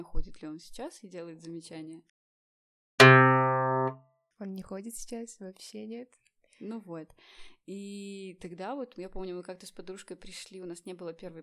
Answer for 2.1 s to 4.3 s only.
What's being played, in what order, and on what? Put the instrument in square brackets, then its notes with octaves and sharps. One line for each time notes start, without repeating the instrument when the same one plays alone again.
[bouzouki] C3